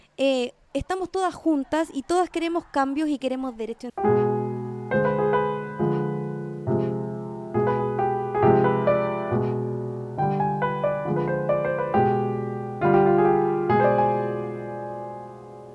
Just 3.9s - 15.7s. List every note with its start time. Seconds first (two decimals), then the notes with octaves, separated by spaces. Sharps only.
3.97 G4
4.03 B2 G#3 G#4
4.91 D3 G#3 C5
5.05 B4
5.18 G#4
5.33 B4
5.79 D3 F3 G#3
6.67 C3 F3 G#3
7.54 B2 G#3 G#4
7.67 B4
7.79 G#4
7.99 G4
8.35 G#4
8.42 C3 F3 G#3 G4
8.64 B4
8.87 D5
9.31 B2 G#3
10.17 D3 G3 G5
10.40 G#5
10.62 B4
10.84 D5
11.05 D3 F3 G#3
11.16 B4
11.28 C5
11.49 D5
11.65 C5
11.78 B4
11.94 B2 G#3 G4
12.81 D3 G3 F4
12.94 G4
13.06 F4
13.18 G#4
13.25 G4
13.69 B2 G#3 G#4
13.80 C5
13.84 D5
13.98 G#5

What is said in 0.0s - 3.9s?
eh, estamos todas juntas y todas queremos cambios y queremos derechos.